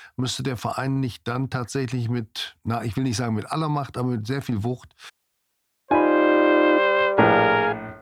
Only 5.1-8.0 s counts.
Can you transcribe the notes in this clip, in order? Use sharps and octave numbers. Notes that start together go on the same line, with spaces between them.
G3 D#4 F4 C5 G#5 B5
A#1 A2 G#4 A#4 B4 F5 G#5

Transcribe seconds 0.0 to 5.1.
müsste der Verein nicht dann tatsächlich mit, na, ich will nicht sagen mit aller Macht, aber mit sehr viel Wucht